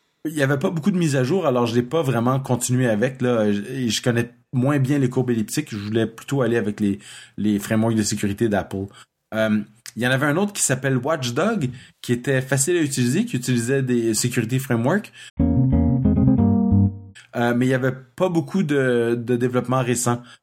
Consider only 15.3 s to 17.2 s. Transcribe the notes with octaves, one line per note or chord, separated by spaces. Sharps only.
E2 A#3 C#4
C3
E2 A#3 C#4
C3
E2 G#3 C4
G#3 C4
C3
G#3 C4
G2 G3 A#3
G2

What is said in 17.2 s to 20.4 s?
euh, mais il y avait pas beaucoup de développement récent.